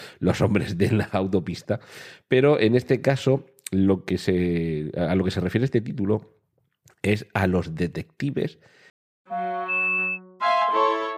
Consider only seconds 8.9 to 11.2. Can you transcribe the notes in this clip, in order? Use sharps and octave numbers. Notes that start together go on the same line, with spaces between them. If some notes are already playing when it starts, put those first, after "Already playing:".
F#3 F5
E7
E5 F5 G#5 C6
E4 A4 C#5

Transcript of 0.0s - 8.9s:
los hombres de la autopista pero en este caso lo que se a lo que se refiere este título es a los detectives